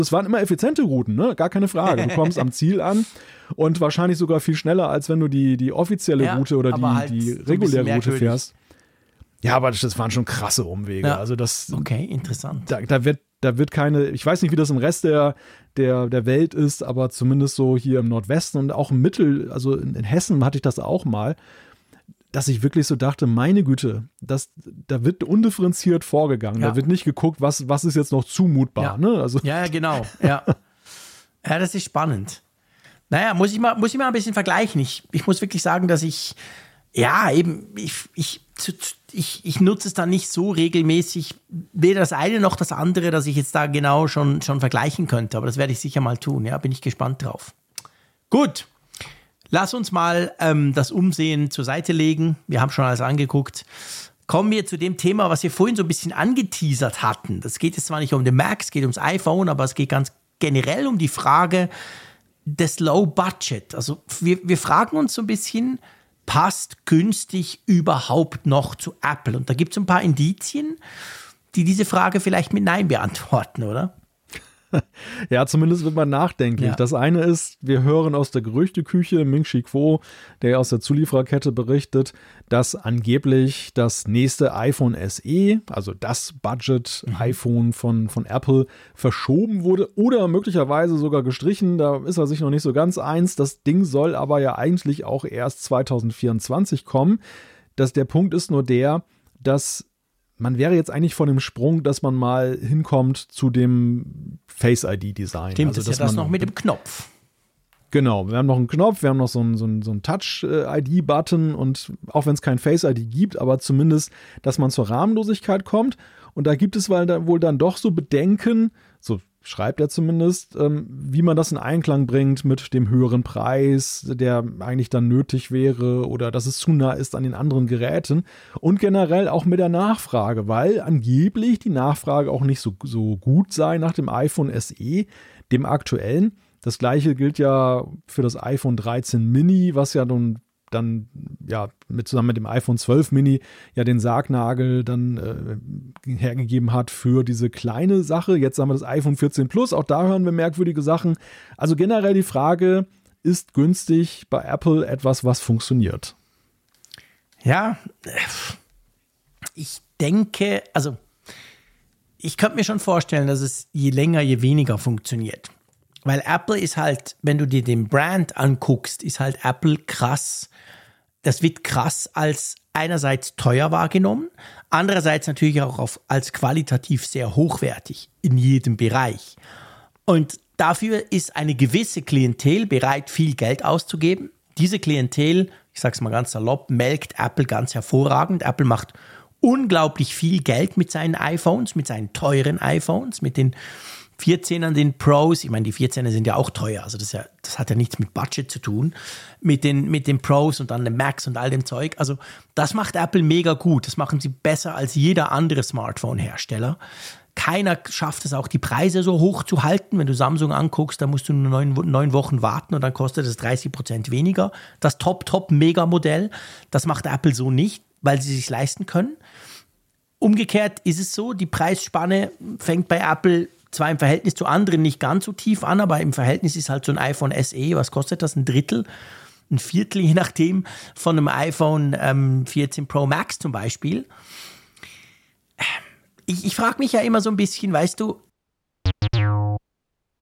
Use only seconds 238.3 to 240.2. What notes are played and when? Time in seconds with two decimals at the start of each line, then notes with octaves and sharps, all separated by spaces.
238.86 F#2
239.02 G#2
239.13 A#2
239.18 G#2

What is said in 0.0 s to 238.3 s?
es waren immer effiziente Routen, ne? Gar keine Frage. Du kommst am Ziel an und wahrscheinlich sogar viel schneller, als wenn du die, die offizielle ja, Route oder die, halt die reguläre Route fährst. Ja, aber das, waren schon krasse Umwege. Ja. Also das. Okay, interessant. Da, da, wird, da wird keine, ich weiß nicht, wie das im Rest der, der, der Welt ist, aber zumindest so hier im Nordwesten und auch im Mittel, also in, in Hessen hatte ich das auch mal, dass ich wirklich so dachte, meine Güte, das, da wird undifferenziert vorgegangen. Ja. Da wird nicht geguckt, was, was ist jetzt noch zumutbar. Ja, ne? also. ja, genau. Ja. ja, das ist spannend. Naja, muss ich mal, muss ich mal ein bisschen vergleichen. Ich, ich muss wirklich sagen, dass ich, ja, eben, ich, ich, ich, ich nutze es dann nicht so regelmäßig, weder das eine noch das andere, dass ich jetzt da genau schon, schon vergleichen könnte. Aber das werde ich sicher mal tun. Ja, bin ich gespannt drauf. Gut. Lass uns mal ähm, das Umsehen zur Seite legen. Wir haben schon alles angeguckt. Kommen wir zu dem Thema, was wir vorhin so ein bisschen angeteasert hatten. Das geht jetzt zwar nicht um den Mac, es geht ums iPhone, aber es geht ganz generell um die Frage des Low Budget. Also wir, wir fragen uns so ein bisschen, passt günstig überhaupt noch zu Apple? Und da gibt es ein paar Indizien, die diese Frage vielleicht mit Nein beantworten, oder? ja, zumindest wird man nachdenklich. Ja. Das eine ist, wir hören aus der Gerüchteküche Ming Chi Kuo, der aus der Zuliefererkette berichtet, dass angeblich das nächste iPhone SE, also das Budget-iPhone mhm. von, von Apple, verschoben wurde oder möglicherweise sogar gestrichen. Da ist er sich noch nicht so ganz eins. Das Ding soll aber ja eigentlich auch erst 2024 kommen. Das, der Punkt ist nur der, dass man wäre jetzt eigentlich von dem Sprung, dass man mal hinkommt zu dem Face ID Design. Stimmt, also, ist ja das noch mit dem Knopf. Genau, wir haben noch einen Knopf, wir haben noch so einen, so einen, so einen Touch-ID-Button und auch wenn es kein Face-ID gibt, aber zumindest, dass man zur Rahmenlosigkeit kommt. Und da gibt es wohl dann doch so Bedenken, so schreibt er zumindest, ähm, wie man das in Einklang bringt mit dem höheren Preis, der eigentlich dann nötig wäre oder dass es zu nah ist an den anderen Geräten und generell auch mit der Nachfrage, weil angeblich die Nachfrage auch nicht so, so gut sei nach dem iPhone SE, dem aktuellen. Das gleiche gilt ja für das iPhone 13 Mini, was ja nun dann ja mit zusammen mit dem iPhone 12 Mini ja den Sargnagel dann äh, hergegeben hat für diese kleine Sache. Jetzt haben wir das iPhone 14 Plus, auch da hören wir merkwürdige Sachen. Also generell die Frage, ist günstig bei Apple etwas, was funktioniert? Ja, ich denke, also ich könnte mir schon vorstellen, dass es je länger, je weniger funktioniert. Weil Apple ist halt, wenn du dir den Brand anguckst, ist halt Apple krass das wird krass als einerseits teuer wahrgenommen, andererseits natürlich auch auf, als qualitativ sehr hochwertig in jedem Bereich. Und dafür ist eine gewisse Klientel bereit, viel Geld auszugeben. Diese Klientel, ich sage es mal ganz salopp, melkt Apple ganz hervorragend. Apple macht unglaublich viel Geld mit seinen iPhones, mit seinen teuren iPhones, mit den 14 an den Pros, ich meine, die 14er sind ja auch teuer, also das, ja, das hat ja nichts mit Budget zu tun, mit den, mit den Pros und dann den Max und all dem Zeug. Also das macht Apple mega gut, das machen sie besser als jeder andere Smartphone-Hersteller. Keiner schafft es auch, die Preise so hoch zu halten. Wenn du Samsung anguckst, da musst du nur neun, neun Wochen warten und dann kostet es 30 Prozent weniger. Das Top-Top-Mega-Modell, das macht Apple so nicht, weil sie sich leisten können. Umgekehrt ist es so, die Preisspanne fängt bei Apple zwar im Verhältnis zu anderen nicht ganz so tief an, aber im Verhältnis ist halt so ein iPhone SE, was kostet das? Ein Drittel, ein Viertel, je nachdem, von einem iPhone ähm, 14 Pro Max zum Beispiel. Ich, ich frage mich ja immer so ein bisschen, weißt du,